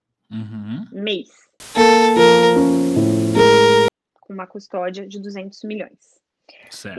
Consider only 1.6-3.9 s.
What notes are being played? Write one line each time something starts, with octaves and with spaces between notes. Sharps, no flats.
A#3 A4
F3 A#4
C#4
A2
G#3 A#4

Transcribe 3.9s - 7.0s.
com uma custódia de 200 milhões. Certo.